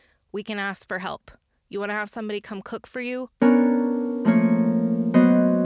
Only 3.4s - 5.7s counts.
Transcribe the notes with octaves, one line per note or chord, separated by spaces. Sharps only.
B3 C#4 D4 A#4 C#5
F3 A3 A#3 C#5
F#3 B3 C5 D#5